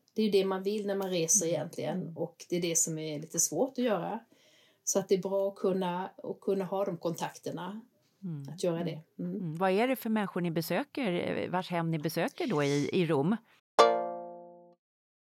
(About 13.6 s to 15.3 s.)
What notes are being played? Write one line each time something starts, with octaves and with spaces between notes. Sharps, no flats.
F3 A#3 D5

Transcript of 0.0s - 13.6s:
Det är ju det man vill när man reser egentligen och det är det som är lite svårt att göra. Så att det är bra att kunna, att kunna ha de kontakterna, mm. att göra det. Mm. Mm. Vad är det för människor ni besöker, vars hem ni besöker då i, i Rom?